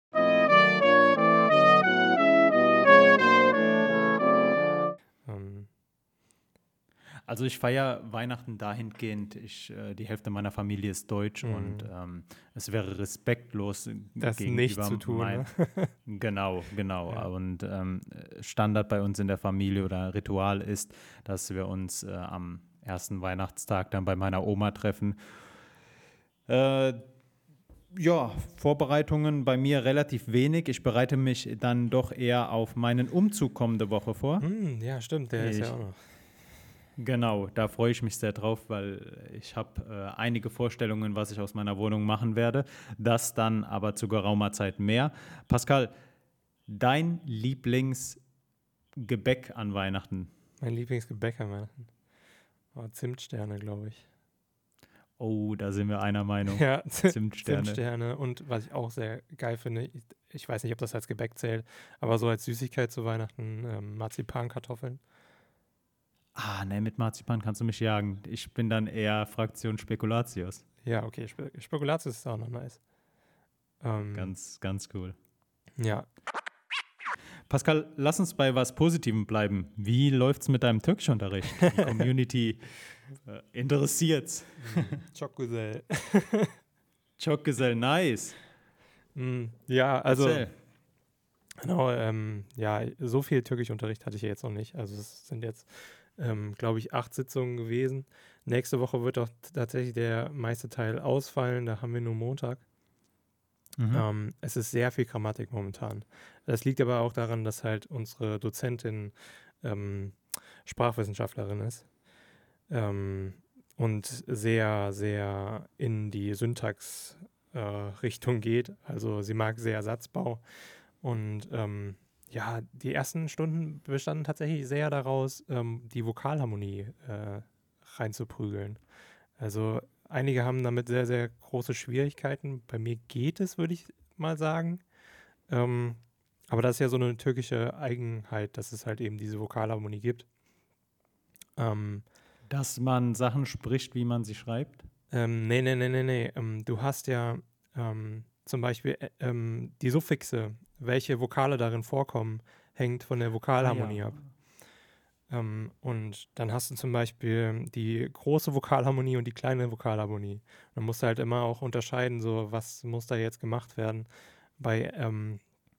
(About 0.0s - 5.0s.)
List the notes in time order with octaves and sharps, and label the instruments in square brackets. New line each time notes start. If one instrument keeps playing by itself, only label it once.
[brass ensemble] A#2 F3 A3 C4 E4 D#5
D#3 F#3 A3 D5
A#2 F3 A#3 D4 C#5
E3 A3 C4 D5
D3 F#3 B3 D#5
A2 F#3 B3 E4 F#5
E3 G#3 C#4 E4 E5
B2 G3 B3 E4 D#5
C#3 F3 G#3 C4 C#5
B2 F#3 A#3 D4 C5
E3 A3 D4 C#5
C#3 E3 A3 C#4 E4
C#3 F#3 A3 C4 E4 D5
D3 F3 G#3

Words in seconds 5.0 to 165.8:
Ähm, also ich feiere Weihnachten dahingehend, ich, äh, die Hälfte meiner Familie ist deutsch mhm. und ähm, es wäre respektlos das gegenüber nicht zu tun. Mein, ne? genau, genau. Ja. Und ähm, Standard bei uns in der Familie oder Ritual ist, dass wir uns äh, am ersten Weihnachtstag dann bei meiner Oma treffen. Äh, ja, Vorbereitungen bei mir relativ wenig. Ich bereite mich dann doch eher auf meinen Umzug kommende Woche vor. Mm, ja, stimmt, der ich, ist ja auch noch. Genau, da freue ich mich sehr drauf, weil ich habe äh, einige Vorstellungen, was ich aus meiner Wohnung machen werde. Das dann aber zu geraumer Zeit mehr. Pascal, dein Lieblingsgebäck an Weihnachten? Mein Lieblingsgebäck an Weihnachten? Oh, Zimtsterne, glaube ich. Oh, da sind wir einer Meinung. Ja, Zimtsterne. Zimtsterne. Und was ich auch sehr geil finde, ich, weiß nicht, ob das als Gebäck zählt, aber so als Süßigkeit zu Weihnachten ähm, Marzipankartoffeln. Ah, ne, mit Marzipan kannst du mich jagen. Ich bin dann eher Fraktion Spekulatius. Ja, okay, Spe Spekulatius ist auch noch nice. Ähm, ganz, ganz cool. Ja. Pascal, lass uns bei was Positivem bleiben. Wie läuft's mit deinem Türkischunterricht? Die Community äh, interessiert's. Çok güzel. Çok güzel, nice. Mm, ja, also Erzähl. Genau, ähm, ja, so viel Türkischunterricht hatte ich ja jetzt noch nicht. Also es sind jetzt ähm, glaube ich, acht Sitzungen gewesen. Nächste Woche wird auch tatsächlich der meiste Teil ausfallen. Da haben wir nur Montag. Mhm. Ähm, es ist sehr viel Grammatik momentan. Das liegt aber auch daran, dass halt unsere Dozentin ähm, Sprachwissenschaftlerin ist ähm, und sehr, sehr in die Syntax-Richtung äh, geht. Also sie mag sehr Satzbau und ähm, ja, die ersten Stunden bestanden tatsächlich sehr daraus, ähm, die Vokalharmonie äh, reinzuprügeln. Also einige haben damit sehr, sehr große Schwierigkeiten. Bei mir geht es, würde ich mal sagen. Ähm, aber das ist ja so eine türkische Eigenheit, dass es halt eben diese Vokalharmonie gibt. Ähm, Dass man Sachen spricht, wie man sie schreibt? ähm, nee, nee, nee, nee, nee. Ähm, du hast ja ähm, zum Beispiel äh, ähm, die Suffixe, welche Vokale darin vorkommen, hängt von der Vokalharmonie Ah, ja. ab. Ähm, und dann hast du zum Beispiel die große Vokalharmonie und die kleine Vokalharmonie. Man muss halt immer auch unterscheiden, so was muss da jetzt gemacht werden. Bei ähm,